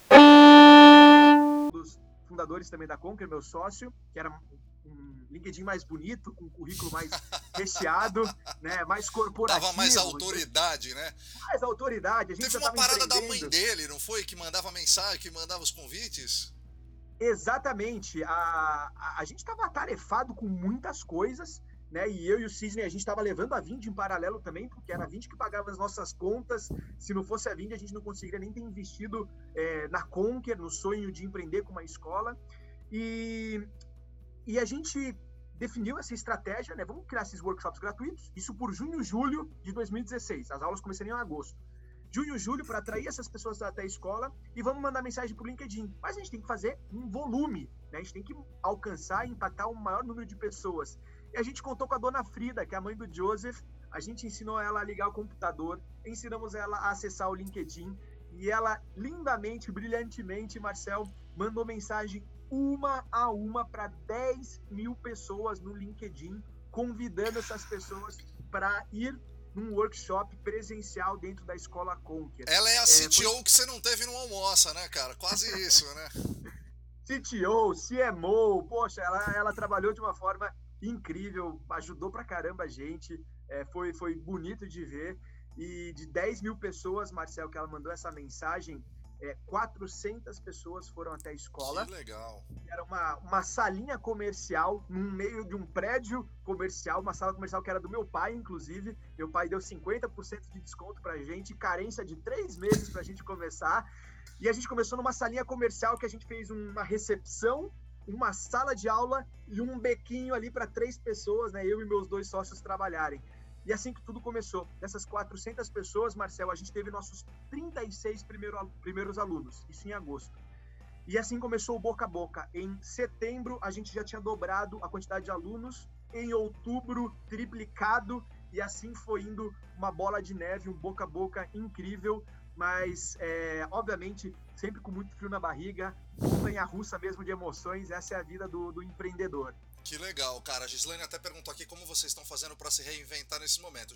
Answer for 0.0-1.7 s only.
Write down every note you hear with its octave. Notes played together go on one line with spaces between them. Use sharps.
D4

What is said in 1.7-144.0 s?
dos fundadores também da Conquer, meu sócio, que era um LinkedIn mais bonito, com um currículo mais recheado, né, mais corporativo. Dava mais autoridade, né? Mais autoridade. A gente Teve uma parada da mãe dele, não foi? Que mandava mensagem, que mandava os convites? Exatamente. A, a, a gente estava atarefado com muitas coisas, né? E eu e o Cisne, a gente estava levando a Vind em paralelo também, porque era a Vind que pagava as nossas contas. Se não fosse a Vind, a gente não conseguiria nem ter investido é, na Conquer, no sonho de empreender com uma escola. E e a gente definiu essa estratégia, né? Vamos criar esses workshops gratuitos, isso por junho, julho de 2016. As aulas começariam em agosto. Junho, julho, para atrair essas pessoas até a escola e vamos mandar mensagem para o LinkedIn. Mas a gente tem que fazer um volume, né? A gente tem que alcançar e impactar o um maior número de pessoas. E a gente contou com a dona Frida, que é a mãe do Joseph. A gente ensinou ela a ligar o computador, ensinamos ela a acessar o LinkedIn e ela lindamente, brilhantemente, Marcel, mandou mensagem uma a uma para 10 mil pessoas no LinkedIn, convidando essas pessoas para ir num workshop presencial dentro da escola Conquer. Ela é a CTO é, foi... que você não teve no almoça, né, cara? Quase isso, né? CTO, CMO, poxa, ela, ela trabalhou de uma forma incrível, ajudou pra caramba a gente, é, foi, foi bonito de ver. E de 10 mil pessoas, Marcel, que ela mandou essa mensagem, é, 400 pessoas foram até a escola. Que legal. Era uma, uma salinha comercial no meio de um prédio comercial, uma sala comercial que era do meu pai, inclusive. Meu pai deu 50% de desconto pra gente, carência de três meses pra gente começar. E a gente começou numa salinha comercial que a gente fez uma recepção, uma sala de aula e um bequinho ali para três pessoas, né? Eu e meus dois sócios trabalharem. E assim que tudo começou, dessas 400 pessoas, Marcel, a gente teve nossos 36 primeiro, primeiros alunos, isso em agosto. E assim começou o boca a boca. Em setembro, a gente já tinha dobrado a quantidade de alunos. Em outubro, triplicado. E assim foi indo uma bola de neve, um boca a boca incrível. Mas, é, obviamente, sempre com muito frio na barriga, montanha russa mesmo de emoções. Essa é a vida do, do empreendedor. Que legal, cara. A Gislaine até perguntou aqui como vocês estão fazendo para se reinventar nesse momento.